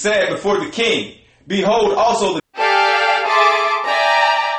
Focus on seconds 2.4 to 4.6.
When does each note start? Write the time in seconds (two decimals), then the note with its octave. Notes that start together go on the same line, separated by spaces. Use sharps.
2.57 G4 A4 D5 F5 G5 G#5
3.26 G#4 A4 E5 C6 D6 A6
3.84 D5 E5 G5 G#5 A#5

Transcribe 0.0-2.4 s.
said before the king, Behold also